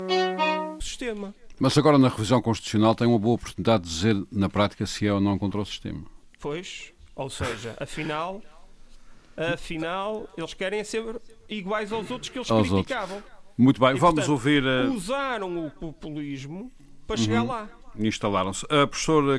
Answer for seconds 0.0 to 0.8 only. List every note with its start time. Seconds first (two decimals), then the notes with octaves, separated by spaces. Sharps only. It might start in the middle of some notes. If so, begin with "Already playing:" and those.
Already playing: F#3
0.09 F#4
0.38 D#4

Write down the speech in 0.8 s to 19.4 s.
sistema. Mas agora na revisão constitucional tem uma boa oportunidade de dizer na prática se é ou não contra o sistema. Pois, ou seja, afinal Afinal, eles querem ser iguais aos outros que eles aos criticavam. Outros. Muito bem, e, vamos portanto, ouvir. Uh... Usaram o populismo para chegar uhum. lá. Instalaram-se. A professora